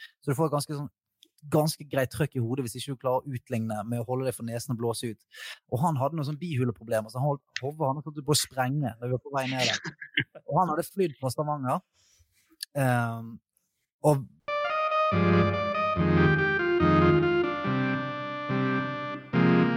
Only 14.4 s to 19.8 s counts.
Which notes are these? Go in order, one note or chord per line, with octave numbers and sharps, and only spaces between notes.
D5
F5
D#5
D#5
G2 F3 G#3 D5
D5
D5
D#5
F2 D#3 G#3
G4
G4
F4
F2 D#3 G#3 D#4
F4
F4
D4
C3 G3
C3 G3
C3 F3 G#3 A#3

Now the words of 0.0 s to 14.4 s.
Så du får ganske sånn ganske greit trøkk i hodet hvis ikke du klarer å utligne med å holde deg for nesen og blåse ut. Og han hadde noen sånn bihuleproblemer, så han holdt hodet hans holdt på å sprenge når vi var på vei ned der. Og han hadde flydd fra Stavanger. Um, og